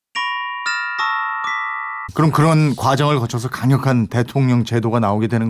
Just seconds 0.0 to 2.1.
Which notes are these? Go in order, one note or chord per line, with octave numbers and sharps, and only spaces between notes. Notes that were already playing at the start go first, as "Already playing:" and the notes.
B5 C#6 A#6 D7 F7
D#6 F6 A6 A#6 E7
A5 C#6 D#6 E6 A#6
D6 B6